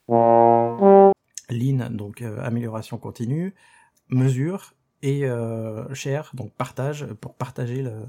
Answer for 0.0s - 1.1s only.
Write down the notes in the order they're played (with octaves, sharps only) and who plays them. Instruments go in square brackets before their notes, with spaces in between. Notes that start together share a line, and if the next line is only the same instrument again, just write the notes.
[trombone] A#2
G3